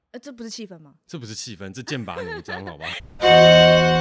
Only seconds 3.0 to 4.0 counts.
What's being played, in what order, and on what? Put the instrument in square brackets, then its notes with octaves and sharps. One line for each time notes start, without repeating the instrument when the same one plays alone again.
[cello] E2 F#4 [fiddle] C5 F#5 [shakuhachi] D#5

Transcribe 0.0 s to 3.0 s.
呃，这不是气氛吗？这不是气氛，这剑拔弩张，好吧？